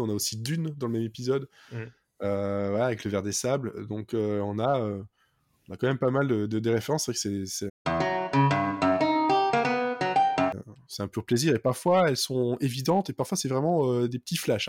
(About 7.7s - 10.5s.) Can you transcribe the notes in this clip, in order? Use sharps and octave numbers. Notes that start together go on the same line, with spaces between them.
E2
F#3
C#3
G2
F#2
D#4
G4
A#3
B3
F#3
G5
F#2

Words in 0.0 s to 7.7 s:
On a aussi Dune dans le même épisode. Mm. Voilà, avec le verre des sables. Donc on a. on a quand même pas mal de, de- des références, c'est vrai que c'est- c'est